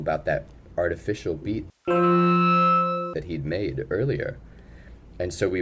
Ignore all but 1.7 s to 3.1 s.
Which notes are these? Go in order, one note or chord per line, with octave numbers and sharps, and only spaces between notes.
F3 C5 E6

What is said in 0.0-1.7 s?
about that artificial beat